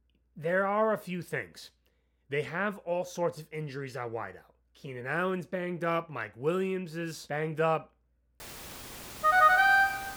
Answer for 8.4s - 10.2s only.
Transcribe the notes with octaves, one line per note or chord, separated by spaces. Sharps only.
D#5
F#5
D#5
F#5
G5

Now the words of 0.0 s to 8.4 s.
there are a few things. They have all sorts of injuries at wideout. Keenan Allen's banged up. Mike Williams is banged up.